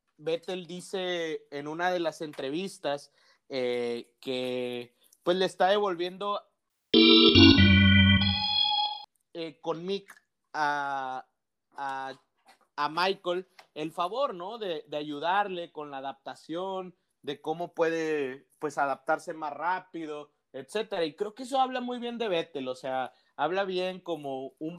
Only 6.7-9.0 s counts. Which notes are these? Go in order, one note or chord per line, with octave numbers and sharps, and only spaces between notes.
A#3 E4 G4 A4
F#2 A#3 C#4 E4 F4
F#2 G3
G#5